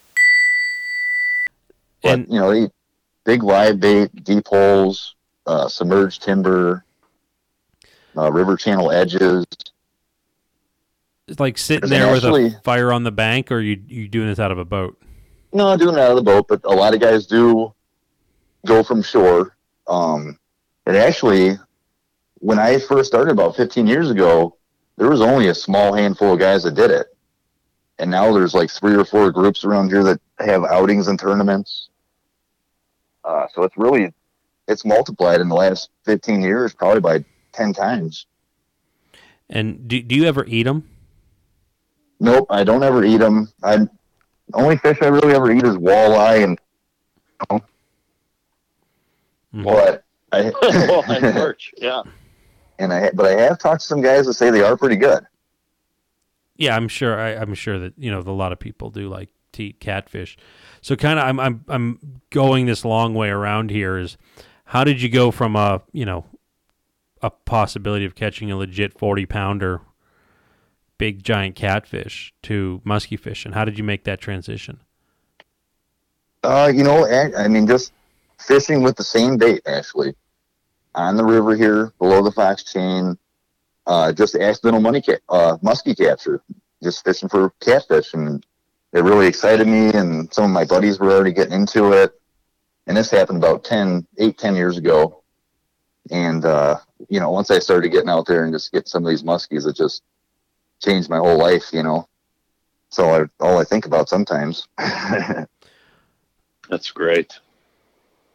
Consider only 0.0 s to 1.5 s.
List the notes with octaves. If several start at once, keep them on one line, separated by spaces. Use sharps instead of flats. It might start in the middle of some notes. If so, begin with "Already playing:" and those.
B6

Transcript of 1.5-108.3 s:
But, And you know, they big live bait, deep holes, uh, submerged timber, uh, river channel edges. Like sitting there with actually- a fire on the bank, or you you doing this out of a boat? No, doing it out of the boat, but a lot of guys do go from shore. Um, it actually, when I first started about 15 years ago, there was only a small handful of guys that did it. And now there's like three or four groups around here that have outings and tournaments. Uh, so it's really, it's multiplied in the last 15 years, probably by 10 times. And do do you ever eat them? Nope, I don't ever eat them. I only fish I really ever eat is walleye and Mhm. but I well, and perch. Yeah. and I but I have talked to some guys that say they are pretty good. Yeah, I'm sure. I, I'm sure that you know a lot of people do like to eat catfish. So kind of, I'm I'm I'm going this long way around here. Is how did you go from a you know a possibility of catching a legit 40 pounder big giant catfish to musky fish, and how did you make that transition? Uh, you know, I, mean, just fishing with the same bait actually on the river here below the fox chain. Uh, just accidental money ca- uh, muskie capture, just fishing for catfish, and it really excited me. And some of my buddies were already getting into it. And this happened about 10, 8, 10 years ago. And uh, you know, once I started getting out there and just get some of these muskies, it just changed my whole life. You know, so I, all I think about sometimes. That's great.